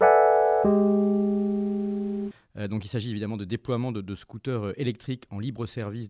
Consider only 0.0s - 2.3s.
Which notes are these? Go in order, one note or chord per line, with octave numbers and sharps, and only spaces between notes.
A4 B4 D5 E5 F#5 G#5
G#3 G4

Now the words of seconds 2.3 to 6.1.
Euh, donc il s'agit évidemment de déploiement de, de scooters euh, électriques en libre service